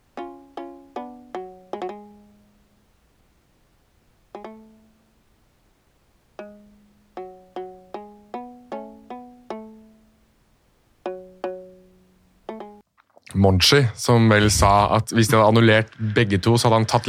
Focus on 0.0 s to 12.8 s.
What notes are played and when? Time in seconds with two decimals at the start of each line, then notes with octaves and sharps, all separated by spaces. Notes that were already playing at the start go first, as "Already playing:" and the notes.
0.17 C#4 F4
0.57 C#4 F4
0.96 B3 D4
1.35 F#3
1.73 G#3
1.82 F#3
1.89 G#3
4.35 G#3
4.44 A3
6.39 G#3
7.17 F#3
7.56 F#3
7.94 G#3
8.34 B3
8.72 A3 C#4
9.10 B3
9.50 A3
11.06 F#3
11.44 F#3
12.49 A3
12.60 G#3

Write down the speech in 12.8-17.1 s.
Monchi, som vel sa at hvis de hadde annullert begge to, så hadde han tatt